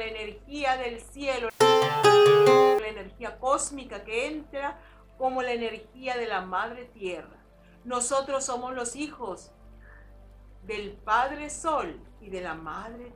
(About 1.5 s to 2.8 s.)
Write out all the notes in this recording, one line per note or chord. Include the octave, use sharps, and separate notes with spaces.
C4 A4
D3
G3 G#4
D3
C4